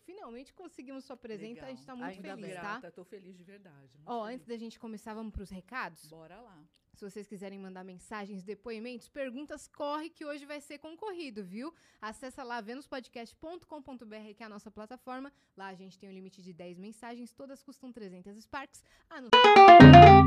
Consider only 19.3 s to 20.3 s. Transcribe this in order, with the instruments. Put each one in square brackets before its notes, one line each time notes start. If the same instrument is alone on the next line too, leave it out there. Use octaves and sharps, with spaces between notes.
[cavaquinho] B4
G#4
G4
F4
[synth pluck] F2 D3 G#3 C4 [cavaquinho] D#4
[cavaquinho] F4
G#4
G4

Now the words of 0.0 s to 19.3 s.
Finalmente conseguimos sua presença. A gente tá muito Ainda feliz, grata, tá? Tô feliz de verdade. Ó, feliz. antes da gente começar, vamos pros recados? Bora lá. Se vocês quiserem mandar mensagens, depoimentos, perguntas, corre que hoje vai ser concorrido, viu? Acessa lá venuspodcast.com.br, que é a nossa plataforma. Lá a gente tem um limite de 10 mensagens, todas custam 300 Sparks, a não